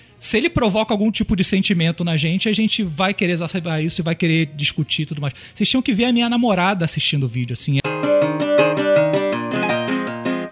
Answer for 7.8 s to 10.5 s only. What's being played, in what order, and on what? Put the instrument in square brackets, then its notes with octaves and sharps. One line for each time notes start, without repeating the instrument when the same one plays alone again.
[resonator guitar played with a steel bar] D#3 G#4 C5
G3 D4
D#3
G3 D4
D#3 G#4 C5
G3 D4
D#3
G3 D4
A#2
F3 G#3 C4
G#5
A#2 D#5 G5
F3 G#3 C4
A#2
F3 G#3 C4